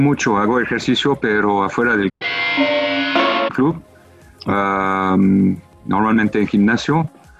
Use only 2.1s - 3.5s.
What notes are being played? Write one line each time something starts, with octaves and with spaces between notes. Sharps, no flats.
B4 F5
C#4 D5
A#3 F4 A4 C#5